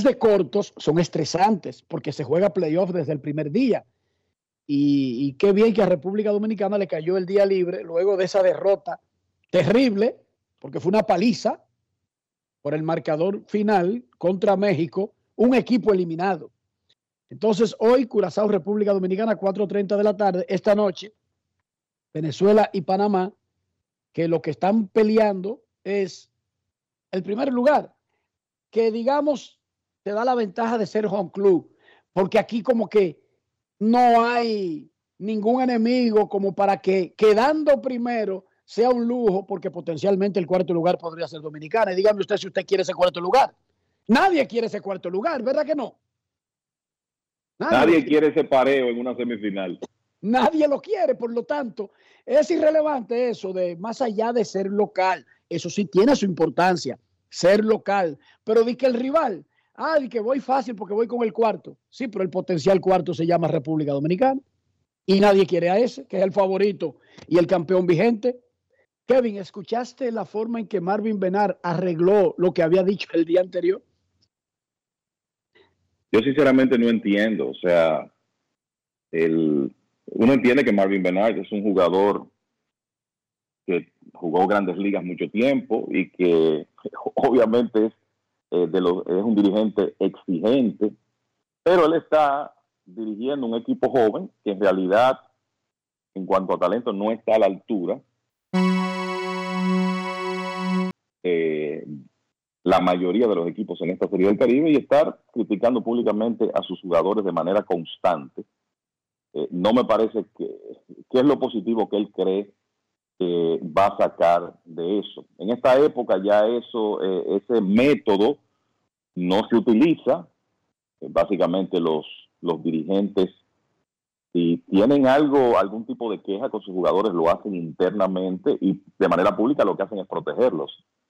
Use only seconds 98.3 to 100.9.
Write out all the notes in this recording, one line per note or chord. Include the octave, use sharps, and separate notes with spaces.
F#3 B5 C#6 C#7 E7